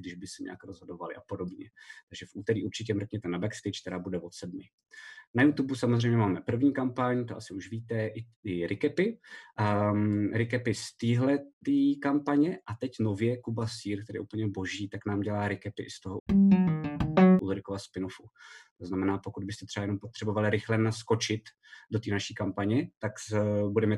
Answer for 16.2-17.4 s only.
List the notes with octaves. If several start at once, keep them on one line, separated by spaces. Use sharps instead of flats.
G3
F#3
D#3
D3
D#3
F#3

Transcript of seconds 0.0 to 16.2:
když by se nějak rozhodovali a podobně. Takže v úterý určitě mrkněte na backstage, která bude od sedmi. Na YouTube samozřejmě máme první kampaň, to asi už víte, i, i recapy. Um, recapy z téhle kampaně a teď nově Kuba Sýr, který je úplně boží, tak nám dělá recapy z toho